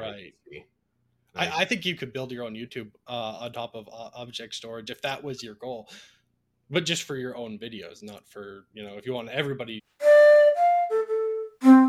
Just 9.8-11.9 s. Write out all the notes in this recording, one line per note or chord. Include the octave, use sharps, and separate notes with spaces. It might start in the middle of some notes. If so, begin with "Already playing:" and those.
D5
F5
A4
A4
C4